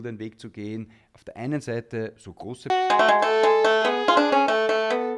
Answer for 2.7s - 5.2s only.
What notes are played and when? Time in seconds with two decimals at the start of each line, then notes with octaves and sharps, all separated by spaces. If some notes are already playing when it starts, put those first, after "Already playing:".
Already playing: F#4
2.90 G#3
2.99 A3
3.08 G#3
3.22 A3 A4
3.43 G#3
3.64 A3
3.85 B3 G#4
4.08 F4
4.17 D4
4.32 C#4
4.48 A3 A4
4.69 A3
4.90 B3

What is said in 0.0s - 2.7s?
den Weg zu gehen, auf der einen Seite so große